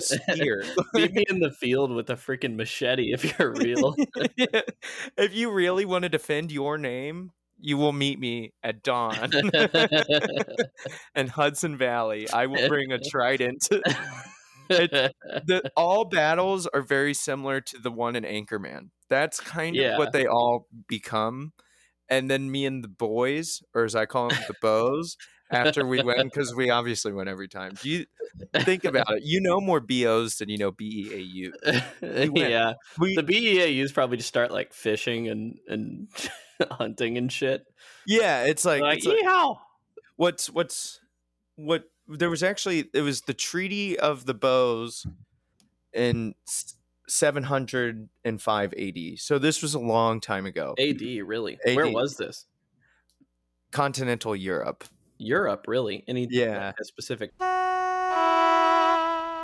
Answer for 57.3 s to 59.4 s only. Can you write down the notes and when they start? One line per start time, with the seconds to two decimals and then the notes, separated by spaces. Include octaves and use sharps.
57.40 F#4
58.14 E4